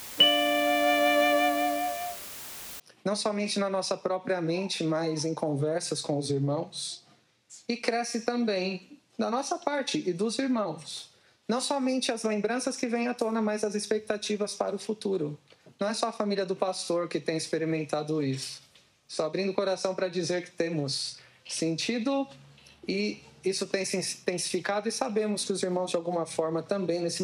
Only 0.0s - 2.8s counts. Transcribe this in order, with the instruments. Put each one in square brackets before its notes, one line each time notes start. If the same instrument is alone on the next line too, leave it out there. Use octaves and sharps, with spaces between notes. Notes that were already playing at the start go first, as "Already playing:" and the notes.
[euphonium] D4 [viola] D5 [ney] F5 [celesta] F#7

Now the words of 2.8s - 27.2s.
não somente na nossa própria mente, mas em conversas com os irmãos. E cresce também da nossa parte e dos irmãos. Não somente as lembranças que vêm à tona, mas as expectativas para o futuro. Não é só a família do pastor que tem experimentado isso. Só abrindo o coração para dizer que temos sentido e isso tem se intensificado e sabemos que os irmãos, de alguma forma, também nesse